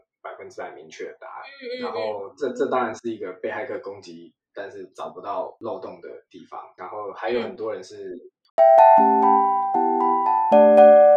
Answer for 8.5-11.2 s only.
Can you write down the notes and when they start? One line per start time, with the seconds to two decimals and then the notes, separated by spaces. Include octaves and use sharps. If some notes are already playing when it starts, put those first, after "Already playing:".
8.58 E5 G5
8.78 F#5 A5
8.97 A3 C#4 G4 F#5 A5
9.23 G5 B5
9.62 G5
9.74 B3 E4 G4 F#5 A5
10.01 G5 B5
10.26 F#5 A5
10.51 A3 D4 G4 D5 F#5
10.77 D5 F#5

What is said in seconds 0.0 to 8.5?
百分之百明确的答案。然后这这当然是一个被骇客攻击。但是找不到漏洞的地方，然后还有很多人是啊，